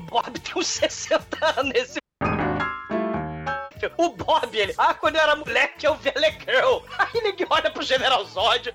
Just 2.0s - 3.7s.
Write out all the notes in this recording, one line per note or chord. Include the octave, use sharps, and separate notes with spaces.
E1 A1 G#2 D#6 D#7
G#1 D#2 D4 F#4
C6 D6 E6 F6 G#6 C7
G3 A3 E4 F4
D#2
C#5 G#5 E6 G6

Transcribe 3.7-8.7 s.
filme. O Bob, ele, ah, quando eu era moleque eu via Le Girl. Aí ninguém olha pro General Zod,